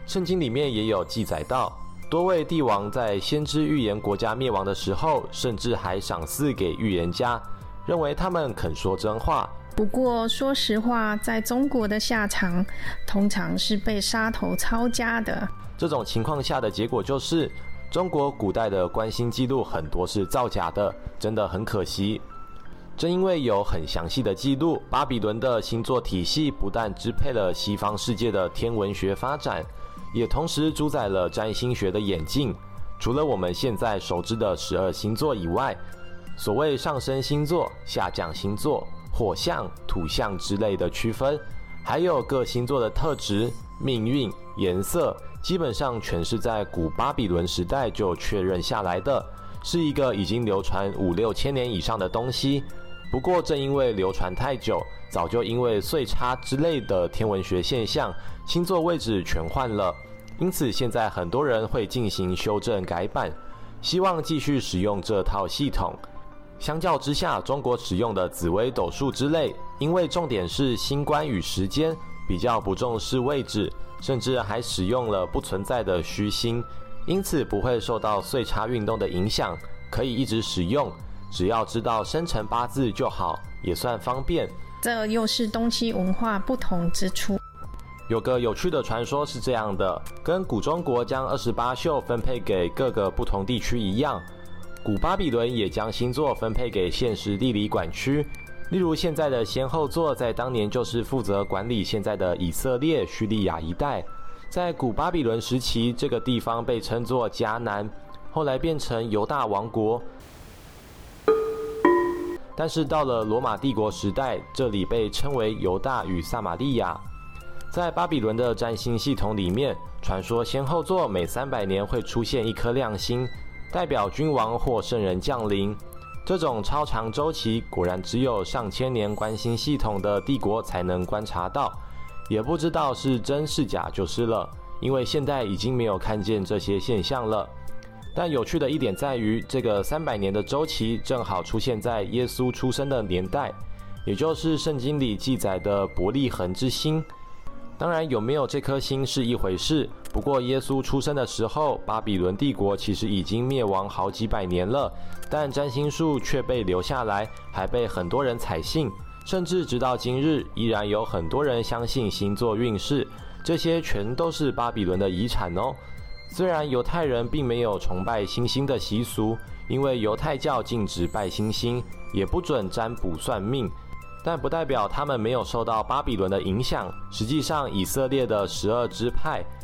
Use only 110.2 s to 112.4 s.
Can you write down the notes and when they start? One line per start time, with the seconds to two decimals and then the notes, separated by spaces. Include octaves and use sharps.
111.28 A4
111.85 F4